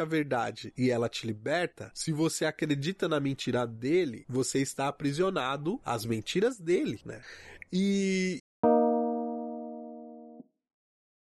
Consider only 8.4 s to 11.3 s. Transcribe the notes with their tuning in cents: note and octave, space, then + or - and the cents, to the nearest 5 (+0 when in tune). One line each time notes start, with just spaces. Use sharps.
A#3 +15 D#4 +0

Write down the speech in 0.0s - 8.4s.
verdade e ela te liberta, se você acredita na mentira dele, você está aprisionado às mentiras dele, né? E